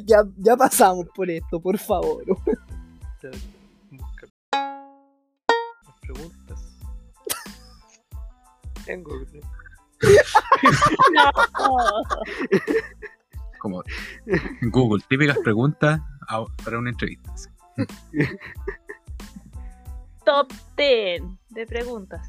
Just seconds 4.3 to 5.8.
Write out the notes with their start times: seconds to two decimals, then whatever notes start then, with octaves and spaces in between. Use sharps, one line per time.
4.53 C#4
5.49 A#4